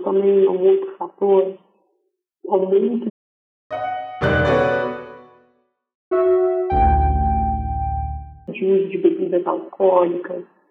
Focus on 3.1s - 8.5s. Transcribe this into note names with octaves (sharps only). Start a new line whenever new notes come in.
D#5 F#5
E1 D#3 G3 D5 D#5 F#6
B3 F#4 A4 B4 C#5 D5
F#4 E5
A1 D2 G5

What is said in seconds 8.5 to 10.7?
de uso de bebidas alcoólicas,